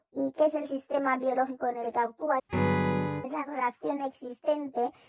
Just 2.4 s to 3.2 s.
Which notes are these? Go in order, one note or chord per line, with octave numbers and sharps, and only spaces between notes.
G2 D3 F#3 B3 G#4 B4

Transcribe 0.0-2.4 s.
¿Y qué es el sistema biológico en el que actúa?